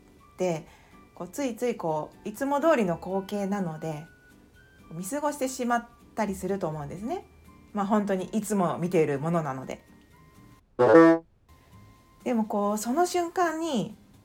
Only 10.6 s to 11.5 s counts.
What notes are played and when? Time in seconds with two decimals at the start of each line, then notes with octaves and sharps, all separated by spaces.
10.79 B2
10.86 A2
10.94 E3